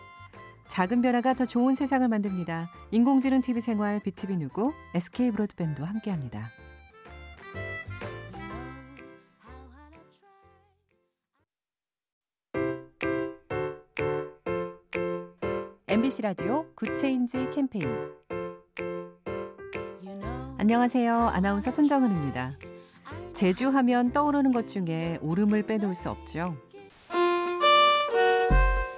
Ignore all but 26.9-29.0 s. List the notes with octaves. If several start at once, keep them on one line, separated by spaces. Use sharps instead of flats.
F4
D5
F#4 A#4
F#1 C5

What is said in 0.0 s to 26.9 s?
작은 변화가 더 좋은 세상을 만듭니다. 인공지능 TV 생활 BTV 누구 SK 브로드밴드와 함께합니다. MBC 라디오 Good Change 캠페인 안녕하세요. 아나운서 손정은입니다. 제주 하면 떠오르는 것 중에 오름을 빼놓을 수 없죠.